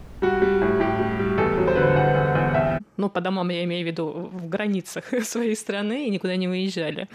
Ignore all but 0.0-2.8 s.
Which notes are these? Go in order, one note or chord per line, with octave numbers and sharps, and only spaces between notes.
G3 F#4
G3
A2
A2 G4
G3
G3
E2 A4
F#3
C5
D3 B4
C5
E2 F#5
E2
E2
C2 E5